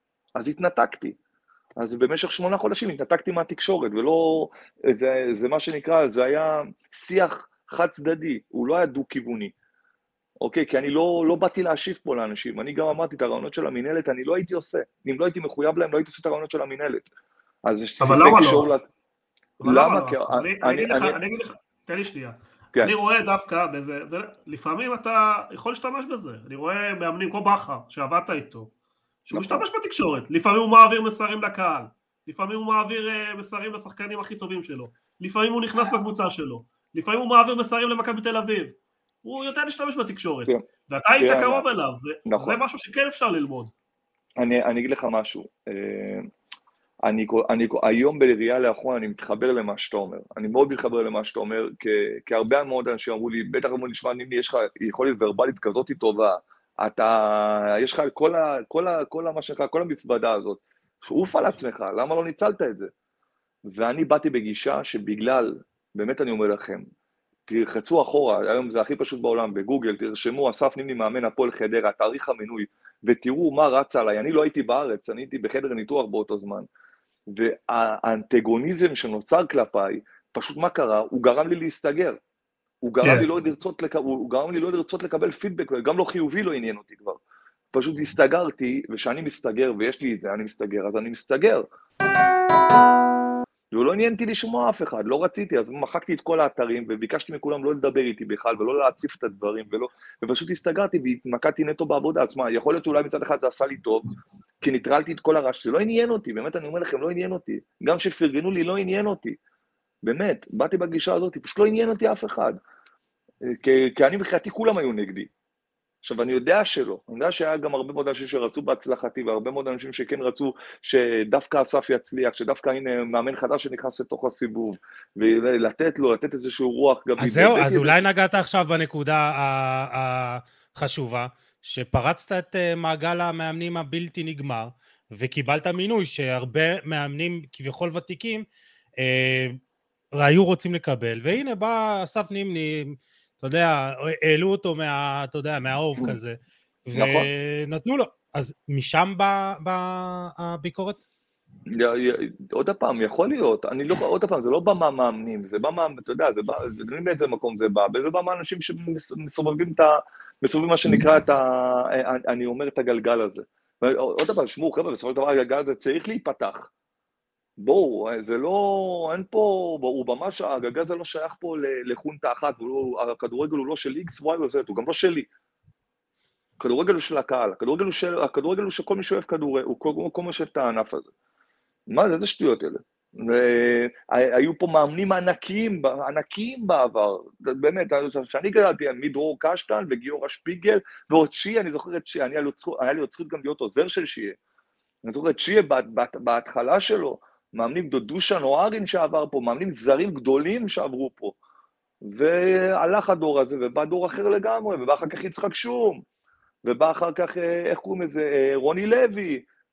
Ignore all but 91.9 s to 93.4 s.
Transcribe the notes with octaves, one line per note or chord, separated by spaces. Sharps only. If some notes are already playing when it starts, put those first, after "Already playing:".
G4
F#4
E4
B3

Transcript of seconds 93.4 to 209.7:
ולא עניין אותי לשמוע אף אחד, לא רציתי, אז מחקתי את כל האתרים, וביקשתי מכולם לא לדבר איתי בכלל, ולא להציף את הדברים, ולא, ופשוט הסתגרתי והתמקדתי נטו בעבודה עצמה. יכול להיות שאולי מצד אחד זה עשה לי טוב, כי ניטרלתי את כל הרעש, זה לא עניין אותי, באמת אני אומר לכם, לא עניין אותי. גם כשפרגנו לי, לא עניין אותי. באמת, באתי בגישה הזאת, פשוט לא עניין אותי אף אחד. כי, כי אני מבחינתי כולם היו נגדי. עכשיו, אני יודע שלא, אני יודע שהיה גם הרבה מאוד אנשים שרצו בהצלחתי, והרבה מאוד אנשים שכן רצו שדווקא אסף יצליח, שדווקא הנה מאמן חדש שנכנס לתוך הסיבוב, ולתת לו, לתת איזשהו רוח גבי. אז זהו, אז אולי נגעת עכשיו בנקודה החשובה, שפרצת את אה, מעגל המאמנים הבלתי נגמר, וקיבלת מינוי שהרבה מאמנים כביכול ותיקים אה, היו רוצים לקבל, והנה בא אסף נימני, אתה יודע, העלו אותו מה, אתה יודע, מהאוב mm. כזה, נכון. ונתנו לו. אז משם באה הביקורת? עוד פעם, יכול להיות, אני לא, עוד פעם, זה לא בא מהמאמנים, זה בא מה, אתה יודע, זה בא, זה לא באיזה מקום זה בא, וזה בא מהאנשים שמסובבים את ה... מסובבים מה שנקרא את ה... אני אומר את הגלגל הזה. עוד פעם, שמעו, חבר'ה, בסופו של דבר הגלגל הזה צריך להיפתח. בואו, זה לא, אין פה, הוא ממש, הגלגל הזה לא שייך פה לחונטה אחת, לא, הכדורגל הוא לא של Y או Z, הוא גם לא שלי. הכדורגל הוא של הקהל, הכדורגל הוא של, הכדורגל הוא של כל מי שאוהב כדורגל, הוא כל, כל מי שאוהב את הענף הזה. מה זה, איזה שטויות אלה? היו פה מאמנים ענקיים, ענקיים בעבר, באמת, כשאני גדלתי, מדרור קשטן וגיורא שפיגל, ועוד שיה, אני זוכר את שיה, היה לי עוד זכות גם להיות עוזר של שיה. אני זוכר את שיה בהתחלה שלו, מאמנים דודושן או ארין שעבר פה, מאמנים זרים גדולים שעברו פה. והלך הדור הזה, ובא דור אחר לגמרי, ובא אחר כך יצחק שום, ובא אחר כך, אה, איך קוראים לזה, אה, רוני לוי,